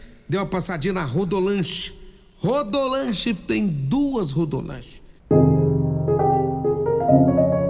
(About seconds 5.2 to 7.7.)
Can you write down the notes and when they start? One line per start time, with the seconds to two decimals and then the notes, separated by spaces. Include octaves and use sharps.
5.31 F2 C3 D#3 G#4
6.08 G#4
6.19 G4
6.64 G#4
6.86 A#4
7.00 F5
7.08 F2 C#3 F3 D#5
7.28 C#5
7.37 D#5
7.52 C#5